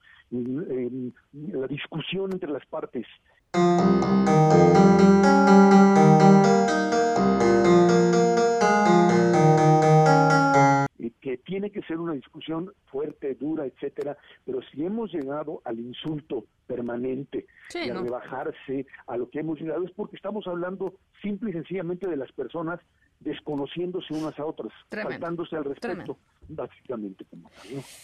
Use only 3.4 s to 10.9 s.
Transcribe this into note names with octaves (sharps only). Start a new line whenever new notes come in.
F3
C2
C2
D#3
F2
G3
G3
C#4
G3
G3
D#3
G3
A#3
D#4
A#3
C2
A#2
F3
A#3
A#3
A#3
G#3
F3
A#2
D#3
D#3
D#3
C#4
C#4
C#3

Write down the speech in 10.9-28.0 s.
que tiene que ser una discusión fuerte, dura, etcétera, pero si hemos llegado al insulto permanente y a rebajarse a lo que hemos llegado es porque estamos hablando simple y sencillamente de las personas desconociéndose unas a otras, faltándose al respeto, básicamente como